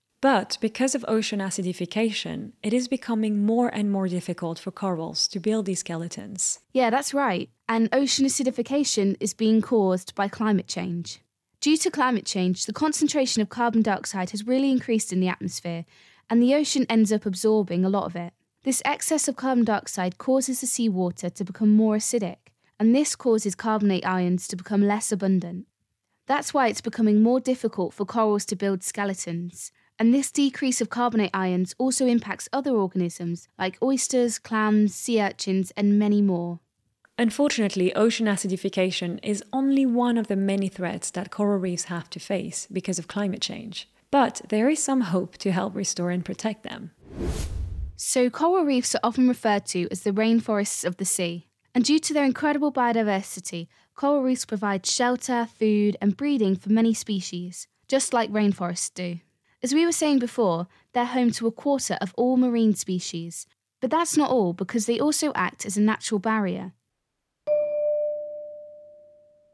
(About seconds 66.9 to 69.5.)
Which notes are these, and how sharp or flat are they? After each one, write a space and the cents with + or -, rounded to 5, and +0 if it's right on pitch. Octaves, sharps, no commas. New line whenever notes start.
D5 +25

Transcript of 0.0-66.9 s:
But because of ocean acidification, it is becoming more and more difficult for corals to build these skeletons. Yeah, that's right. And ocean acidification is being caused by climate change. Due to climate change, the concentration of carbon dioxide has really increased in the atmosphere, and the ocean ends up absorbing a lot of it. This excess of carbon dioxide causes the seawater to become more acidic, and this causes carbonate ions to become less abundant. That's why it's becoming more difficult for corals to build skeletons, and this decrease of carbonate ions also impacts other organisms like oysters, clams, sea urchins, and many more. Unfortunately, ocean acidification is only one of the many threats that coral reefs have to face because of climate change. But there is some hope to help restore and protect them. So, coral reefs are often referred to as the rainforests of the sea. And due to their incredible biodiversity, coral reefs provide shelter, food, and breeding for many species, just like rainforests do. As we were saying before, they're home to a quarter of all marine species. But that's not all, because they also act as a natural barrier.